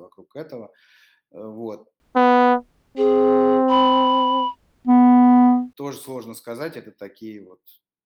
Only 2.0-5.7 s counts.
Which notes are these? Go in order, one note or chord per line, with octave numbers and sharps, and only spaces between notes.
B3
C4 G#4
B5
B3